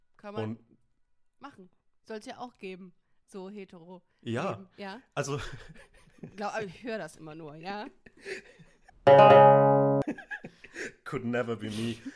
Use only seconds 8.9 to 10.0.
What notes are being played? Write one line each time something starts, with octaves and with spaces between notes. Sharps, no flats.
C#3
G#3
C#3